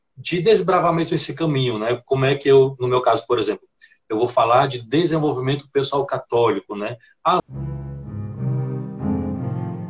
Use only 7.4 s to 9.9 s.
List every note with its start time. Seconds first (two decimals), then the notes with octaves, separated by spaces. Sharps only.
7.51 C#2 E3
8.04 G#2 B2
8.35 C3 D#3 G3
8.99 G#1 F2 D3 G#3 A3 C4
9.35 A2 C3 D#3 F3